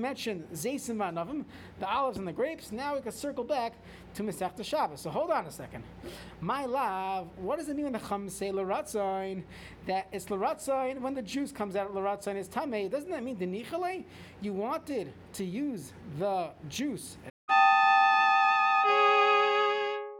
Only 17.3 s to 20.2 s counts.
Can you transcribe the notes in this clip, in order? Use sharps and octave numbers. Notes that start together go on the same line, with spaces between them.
G5 A5 D#6
G#4 C#5